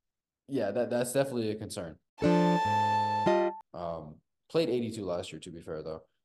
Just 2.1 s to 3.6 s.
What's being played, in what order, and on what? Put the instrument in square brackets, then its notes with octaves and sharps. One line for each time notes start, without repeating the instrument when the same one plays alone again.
[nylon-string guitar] F3 D4 A4 [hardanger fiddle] A5
[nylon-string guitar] G#2
G3 F4 D#5